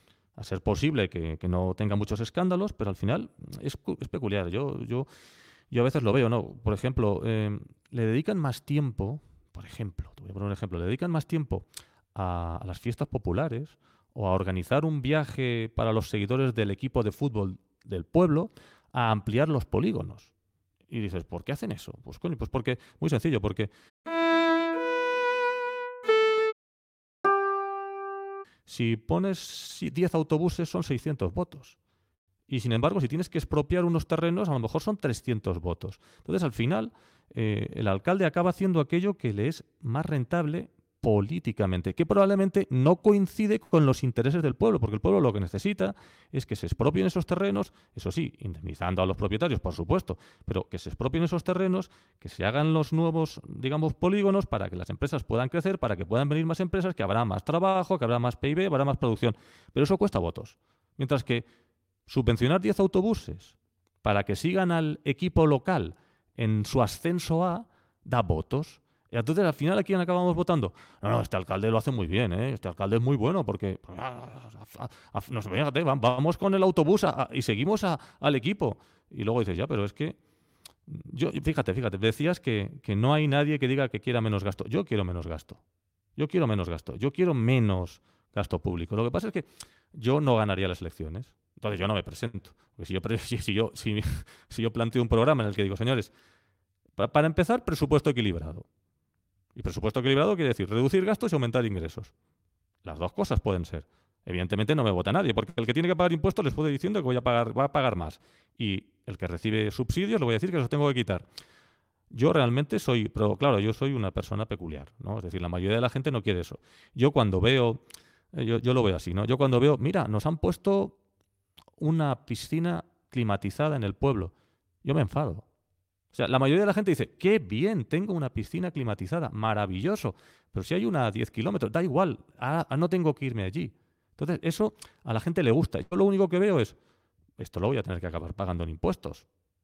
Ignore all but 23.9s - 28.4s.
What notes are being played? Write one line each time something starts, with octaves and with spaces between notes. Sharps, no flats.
E4
B4
A4
G4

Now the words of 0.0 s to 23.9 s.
a ser posible que, no tenga muchos escándalos, pero al final es, peculiar. Yo, yo, yo a veces lo veo, ¿no? Por ejemplo, eh, le dedican más tiempo, por ejemplo, un ejemplo, le dedican más tiempo a las fiestas populares o a organizar un viaje para los seguidores del equipo de fútbol del pueblo a ampliar los polígonos. Y dices, ¿por qué hacen eso? Pues, coño, pues porque, muy sencillo, porque